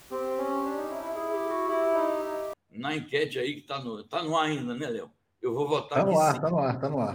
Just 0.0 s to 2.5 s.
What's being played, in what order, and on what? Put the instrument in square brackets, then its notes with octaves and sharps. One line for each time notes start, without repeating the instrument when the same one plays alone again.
[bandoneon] C4 [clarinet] G4
[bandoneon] C#4
D4
D#4
E4
E4
[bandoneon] E4 [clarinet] G#4
[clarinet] G4
F#4
[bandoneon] E4 [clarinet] G4
[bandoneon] D#4